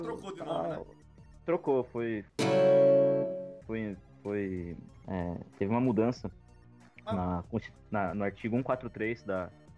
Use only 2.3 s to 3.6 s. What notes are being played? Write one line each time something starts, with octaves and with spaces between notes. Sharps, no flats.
C#3 F#3 G3 C#4 E4 A4